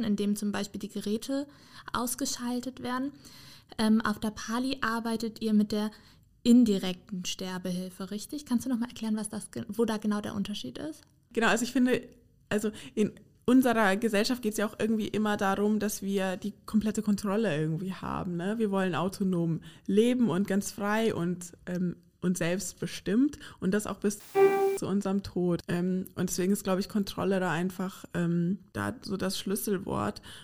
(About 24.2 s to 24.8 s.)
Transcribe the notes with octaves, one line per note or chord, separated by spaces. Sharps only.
G4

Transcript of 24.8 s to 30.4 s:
zu unserem Tod. Ähm, und deswegen ist, glaube ich, Kontrolle da einfach ähm, da so das Schlüsselwort.